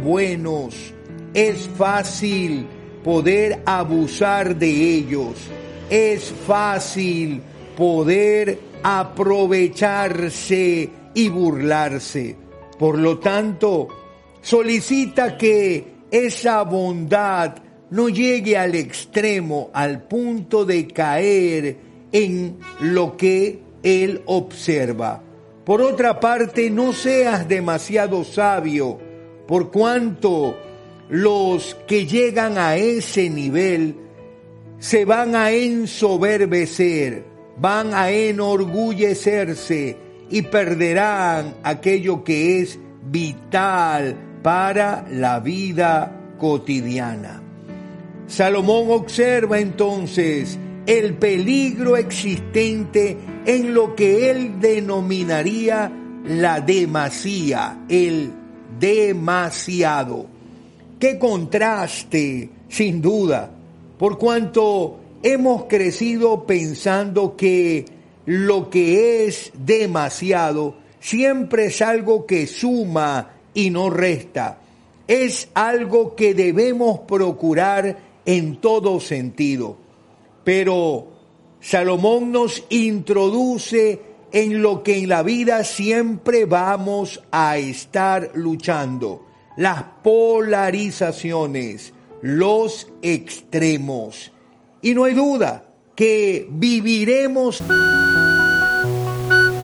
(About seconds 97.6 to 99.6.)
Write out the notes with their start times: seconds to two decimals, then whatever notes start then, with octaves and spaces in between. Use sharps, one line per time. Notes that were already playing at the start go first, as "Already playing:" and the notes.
Already playing: F#2 E3
97.69 F#4 F#6
97.93 F#2
98.15 E3
98.39 B3
98.62 F#4
98.84 B2
99.07 F#4
99.30 F#4 F#6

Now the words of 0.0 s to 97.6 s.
buenos es fácil poder abusar de ellos. Es fácil poder aprovecharse y burlarse. Por lo tanto, solicita que esa bondad no llegue al extremo, al punto de caer en lo que él observa. Por otra parte, no seas demasiado sabio, por cuanto los que llegan a ese nivel se van a ensoberbecer van a enorgullecerse y perderán aquello que es vital para la vida cotidiana. Salomón observa entonces el peligro existente en lo que él denominaría la demasía, el demasiado. Qué contraste, sin duda, por cuanto hemos crecido pensando que lo que es demasiado siempre es algo que suma y no resta. Es algo que debemos procurar en todo sentido. Pero Salomón nos introduce en lo que en la vida siempre vamos a estar luchando. Las polarizaciones, los extremos. Y no hay duda que viviremos